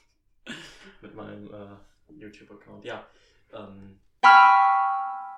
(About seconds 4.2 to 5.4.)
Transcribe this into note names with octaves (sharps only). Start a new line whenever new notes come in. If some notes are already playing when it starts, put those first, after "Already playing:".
G5 G#5 B5 C#6 E6 F6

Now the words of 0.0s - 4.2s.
mit meinem äh, YouTube-Account. Ja, ähm,